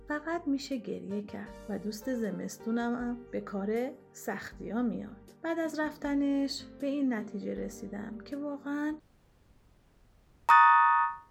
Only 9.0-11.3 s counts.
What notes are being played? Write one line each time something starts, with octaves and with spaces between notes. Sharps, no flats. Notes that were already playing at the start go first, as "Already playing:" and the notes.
A#5 C#6 D#6 F#6 A6